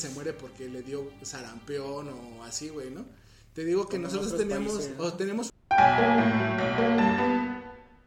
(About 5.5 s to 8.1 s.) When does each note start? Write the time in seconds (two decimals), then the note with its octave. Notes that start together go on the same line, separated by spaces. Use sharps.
5.71 G5
5.78 B1 G#5
5.98 A#3
6.18 A2
6.39 F#3
6.58 B1
6.78 A#3
6.98 G2 A5
7.18 B3